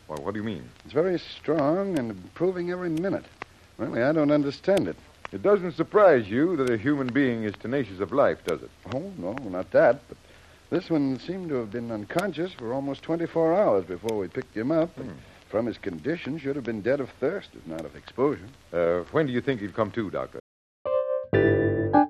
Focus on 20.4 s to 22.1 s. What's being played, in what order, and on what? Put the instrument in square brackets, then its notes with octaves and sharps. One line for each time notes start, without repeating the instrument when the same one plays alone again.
[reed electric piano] C5 D5
[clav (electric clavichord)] G1 G4 B4 [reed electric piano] G#2 E4 A6
[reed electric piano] D4 G5 G#5